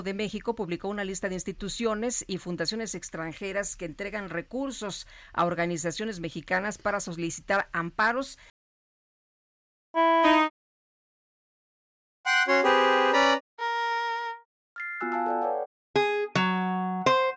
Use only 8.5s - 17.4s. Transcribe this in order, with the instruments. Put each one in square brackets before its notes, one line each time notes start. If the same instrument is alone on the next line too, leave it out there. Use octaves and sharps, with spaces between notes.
[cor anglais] E4
[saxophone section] D#4
[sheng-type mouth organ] F#5 G5 C6 F#6
C#4 F#4 C#5 C6
C4 G4 G#4 B4
C#4 B4 D5 A#5 B5
[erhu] A#4
[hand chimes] F6 A6 C7
B3 F4 F#4 G#5 E6 F#6
F5 G#5 A5 E6
A4 D5 G5
B4 C#5 D5 F#5
[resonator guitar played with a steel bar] G#4
F#3
C5